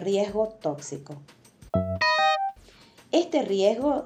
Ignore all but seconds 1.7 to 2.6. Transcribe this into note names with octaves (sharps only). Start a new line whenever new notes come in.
F#2 E5
D#5 B5
G5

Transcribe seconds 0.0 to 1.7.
riesgo tóxico.